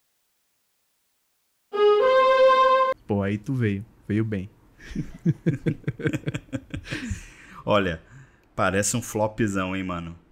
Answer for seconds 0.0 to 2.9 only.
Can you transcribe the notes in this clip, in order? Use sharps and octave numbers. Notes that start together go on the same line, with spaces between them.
G#4
C5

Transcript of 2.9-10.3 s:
Pô, aí tu veio, veio bem. olha, parece um flopzão, hein, mano?